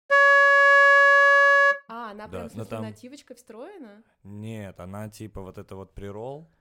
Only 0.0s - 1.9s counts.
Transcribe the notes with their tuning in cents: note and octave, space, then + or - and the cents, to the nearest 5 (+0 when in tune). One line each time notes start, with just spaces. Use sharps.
C#5 +25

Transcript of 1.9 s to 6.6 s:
А, она да, прям с там... нативочкой встроена? Нет, она типа вот это вот прирол,